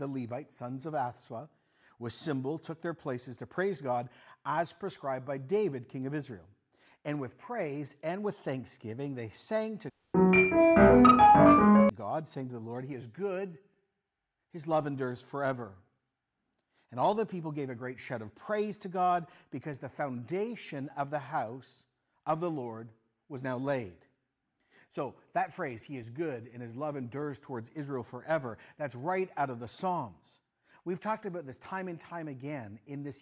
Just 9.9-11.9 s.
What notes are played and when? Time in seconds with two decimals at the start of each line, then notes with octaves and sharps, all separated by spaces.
10.14 F#3
10.33 D7
10.51 E4
10.76 C2
10.89 B3
11.05 D#6
11.19 G#5
11.35 G1
11.46 D6
11.58 G#3
11.75 C#5